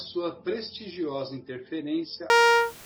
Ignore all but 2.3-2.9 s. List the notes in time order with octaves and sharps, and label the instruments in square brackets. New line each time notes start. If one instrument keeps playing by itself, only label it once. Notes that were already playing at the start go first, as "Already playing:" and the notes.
Already playing: [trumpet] A#4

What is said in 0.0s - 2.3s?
sua prestigiosa interferência